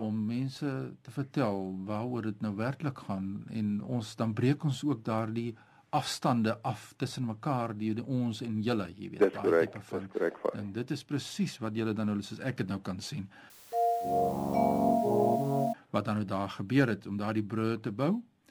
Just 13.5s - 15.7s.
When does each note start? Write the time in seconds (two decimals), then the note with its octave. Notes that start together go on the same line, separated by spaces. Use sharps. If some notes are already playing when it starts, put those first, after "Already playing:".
13.72 A#4 F5
14.04 C#2 F#2
14.53 A#3 E5 F5
15.02 A#2 C#3 G#3
15.37 C#3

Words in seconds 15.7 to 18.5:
wat dan nou daar gebeur het om daardie brûe te bou.